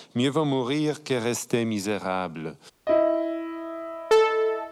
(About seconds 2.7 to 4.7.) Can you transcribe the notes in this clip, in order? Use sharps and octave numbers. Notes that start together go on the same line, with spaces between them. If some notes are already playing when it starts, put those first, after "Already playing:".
E4 D#5
A4